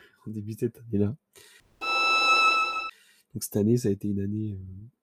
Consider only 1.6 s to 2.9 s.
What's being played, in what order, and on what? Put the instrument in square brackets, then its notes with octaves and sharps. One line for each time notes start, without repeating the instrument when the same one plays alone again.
[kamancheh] E6